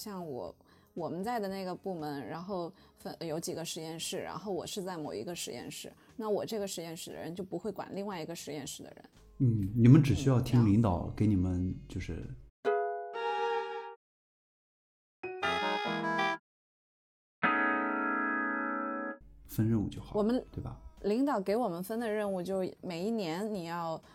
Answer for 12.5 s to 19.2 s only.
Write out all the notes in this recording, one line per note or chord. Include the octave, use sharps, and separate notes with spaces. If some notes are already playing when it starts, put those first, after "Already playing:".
G#4 B4 F5
G4 A#4 G#5
F#4 D#7
F2 G#4 E5 D#6 F6 A6 F7
F#3 G#3 D#4
E3 G#3 A#3 E4
E4
G4
A3 B3 C#4 D#4 G#4